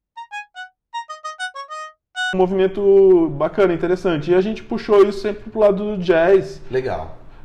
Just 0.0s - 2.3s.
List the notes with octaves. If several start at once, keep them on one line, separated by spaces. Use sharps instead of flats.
A#5
G#5
F#5
A#5
D#5
D#5
F#5
C#5
D#5
F#5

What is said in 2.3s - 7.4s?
movimento bacana, interessante. E a gente puxou isso sempre pro lado do jazz. Legal.